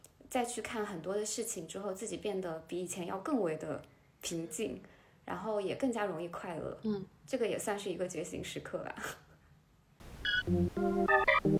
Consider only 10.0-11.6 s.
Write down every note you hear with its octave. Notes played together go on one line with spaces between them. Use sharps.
F#6 G#6
F#2 F3
G3 F4
G4 D#5 A5
C#5 D#5 B5 C6 D6
D#3 G3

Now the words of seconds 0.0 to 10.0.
再去看很多的事情之后，自己变得比以前要更为的平静，然后也更加容易快乐。嗯，这个也算是一个觉醒时刻吧。